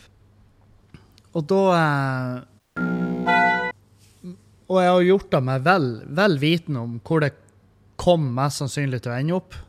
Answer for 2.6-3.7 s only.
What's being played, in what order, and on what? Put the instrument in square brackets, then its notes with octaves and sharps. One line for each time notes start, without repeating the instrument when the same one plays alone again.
[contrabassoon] B1 [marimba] F3 F6
[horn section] B4 [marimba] F5 A5 F6